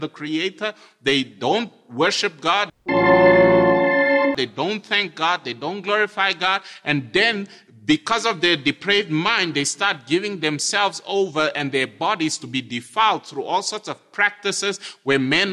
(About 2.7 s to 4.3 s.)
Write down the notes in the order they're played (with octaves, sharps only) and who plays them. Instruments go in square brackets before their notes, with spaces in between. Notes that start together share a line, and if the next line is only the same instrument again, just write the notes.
[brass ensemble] A1 F#3 [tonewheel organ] C#4 A5 C6 [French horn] F4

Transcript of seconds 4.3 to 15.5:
They don't thank God. They don't glorify God. And then because of their depraved mind, they start giving themselves over and their bodies to be defiled through all sorts of practices where men